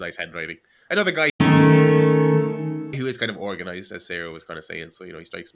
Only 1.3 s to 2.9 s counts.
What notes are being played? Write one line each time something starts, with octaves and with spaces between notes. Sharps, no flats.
D#3 A3 C#4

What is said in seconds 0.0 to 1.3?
nice handwriting. Another guy